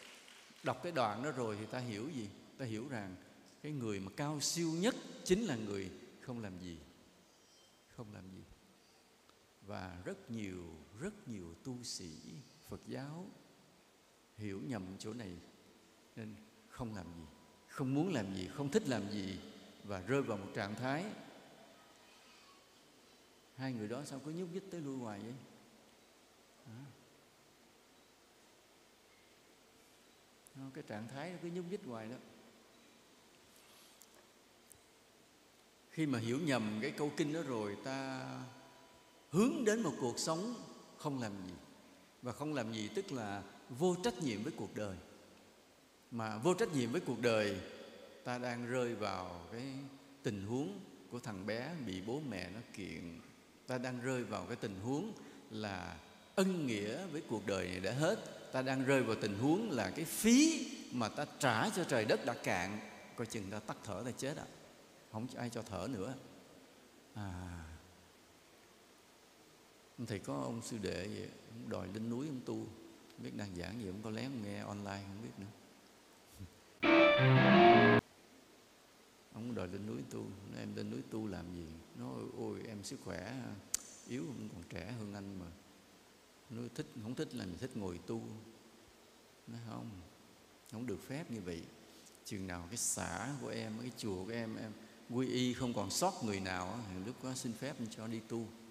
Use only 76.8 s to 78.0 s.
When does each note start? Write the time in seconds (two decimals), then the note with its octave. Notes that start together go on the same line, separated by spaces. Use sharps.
76.84 E4 D5
76.99 D5
77.19 C3
77.37 E3 G3
77.51 A2 F4
77.71 A#2 G#3